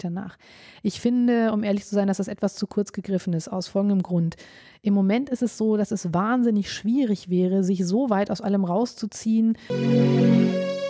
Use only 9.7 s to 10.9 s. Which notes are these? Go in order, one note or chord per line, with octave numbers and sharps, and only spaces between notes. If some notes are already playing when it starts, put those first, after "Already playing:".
Already playing: C#3 F#3 A#3 B4
C#5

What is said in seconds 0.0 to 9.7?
danach. Ich finde, um ehrlich zu sein, dass das etwas zu kurz gegriffen ist, aus folgendem Grund. Im Moment ist es so, dass es wahnsinnig schwierig wäre, sich so weit aus allem rauszuziehen,